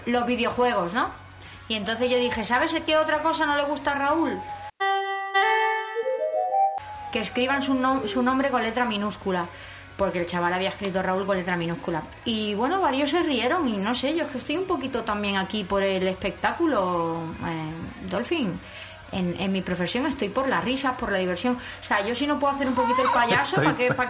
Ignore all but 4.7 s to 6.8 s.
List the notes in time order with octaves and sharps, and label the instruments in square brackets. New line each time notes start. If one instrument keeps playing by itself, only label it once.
[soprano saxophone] G4
G4
A4
[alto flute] A#4
C5
D#5
F#5
G5